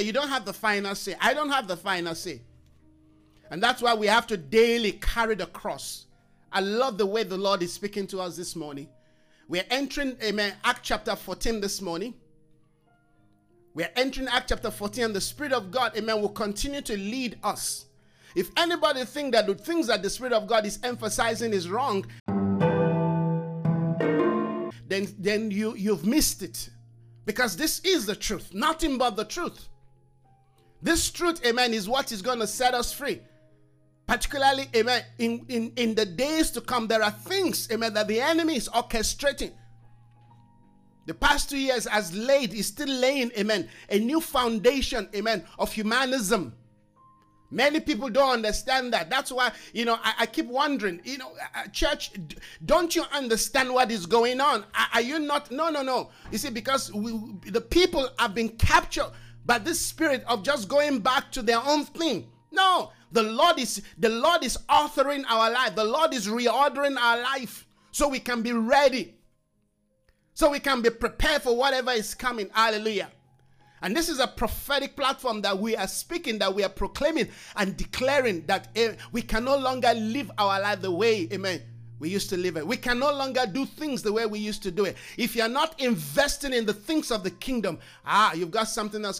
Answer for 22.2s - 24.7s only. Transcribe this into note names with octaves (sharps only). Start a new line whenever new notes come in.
G2
E3 G4 B4 A5
E3
D4 D#4 A#4
A3 F4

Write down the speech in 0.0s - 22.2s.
You don't have the final say. I don't have the final say. And that's why we have to daily carry the cross. I love the way the Lord is speaking to us this morning. We're entering, amen, Act chapter 14 this morning. We're entering Act chapter 14, and the Spirit of God, amen, will continue to lead us. If anybody think that the things that the Spirit of God is emphasizing is wrong,